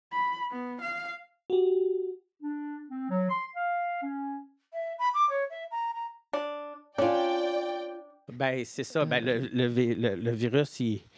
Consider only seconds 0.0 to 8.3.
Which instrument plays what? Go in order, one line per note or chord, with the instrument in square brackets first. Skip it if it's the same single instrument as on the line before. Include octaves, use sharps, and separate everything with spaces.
[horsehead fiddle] B5
B3
F5
[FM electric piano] F#4 G4
[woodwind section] D4
C4
F#3
C6
F5
C#4
[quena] E5
B5
D6
C#5
E5
A#5
A#5
[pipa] D4
[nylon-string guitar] C#4 F4 [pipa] D4 [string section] D5 G5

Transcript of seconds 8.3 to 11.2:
Ben c'est ça. Ben, le, le, virus, il,